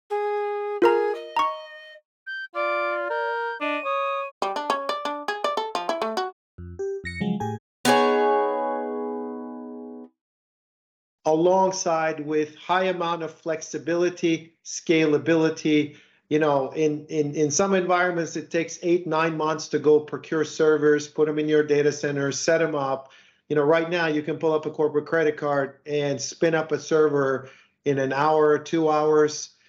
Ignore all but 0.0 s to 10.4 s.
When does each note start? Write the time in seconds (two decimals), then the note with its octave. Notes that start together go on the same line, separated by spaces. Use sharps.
0.09 G#4
0.82 F4 G#4 A#4 A#5
1.14 D#5
1.37 A#5 C#6
2.27 G6
2.55 F4 D5 D6
3.10 A#4 G6
3.61 D4 D#5 D#7
3.84 C#5 D#6
4.42 G3
4.56 D4
4.70 C#4
4.89 D5
5.05 D4
5.28 G#4
5.44 D5
5.57 A4
5.75 F3
5.89 E4
6.02 A3
6.17 F#4
6.58 F2
6.79 G4
7.04 F2 A#6 C#7
7.20 C#3 F3 F#3 G#3
7.40 A2 G4 G#4 G#5
7.85 B3 D#4 G#4 C#5